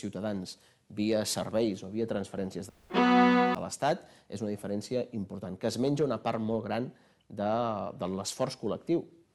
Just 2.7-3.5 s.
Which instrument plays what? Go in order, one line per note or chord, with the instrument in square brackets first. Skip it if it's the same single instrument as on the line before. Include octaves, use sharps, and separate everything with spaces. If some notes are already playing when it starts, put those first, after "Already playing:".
[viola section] F#3 B3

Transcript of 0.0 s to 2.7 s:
ciutadans via serveis o via transferències